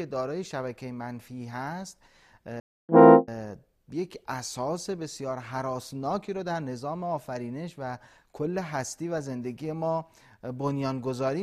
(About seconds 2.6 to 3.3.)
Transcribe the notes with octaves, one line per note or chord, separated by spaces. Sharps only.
E3 A3 C4 F4 A#4